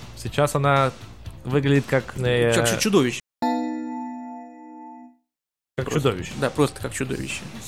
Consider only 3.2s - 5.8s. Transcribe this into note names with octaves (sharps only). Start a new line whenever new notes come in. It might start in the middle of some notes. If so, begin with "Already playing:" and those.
B3 D#4 F5 A5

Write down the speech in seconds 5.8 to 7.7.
как просто. чудовище. Да, просто как чудовище.